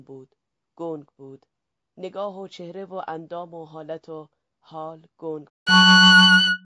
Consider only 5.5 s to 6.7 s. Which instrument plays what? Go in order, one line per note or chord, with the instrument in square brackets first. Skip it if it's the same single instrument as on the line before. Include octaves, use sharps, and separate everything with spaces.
[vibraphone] F#3 A5 C#6 [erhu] F#6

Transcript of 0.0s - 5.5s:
بود گنگ بود. نگاه و چهره و اندام و حالت و حال گنگ